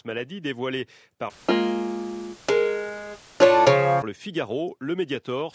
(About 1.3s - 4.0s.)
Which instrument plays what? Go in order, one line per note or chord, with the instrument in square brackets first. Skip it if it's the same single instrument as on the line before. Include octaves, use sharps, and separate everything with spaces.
[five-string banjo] G#3 A#3 F4
[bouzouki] G#3 [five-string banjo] A#4
[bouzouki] A2 A3 D4 [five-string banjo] F4 C#5
[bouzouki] C#3 F3 [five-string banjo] C#5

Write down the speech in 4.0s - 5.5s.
le Figaro, le Mediator